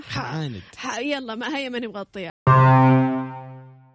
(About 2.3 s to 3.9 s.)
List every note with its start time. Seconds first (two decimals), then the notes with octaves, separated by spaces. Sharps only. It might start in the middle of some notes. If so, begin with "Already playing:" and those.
2.47 C3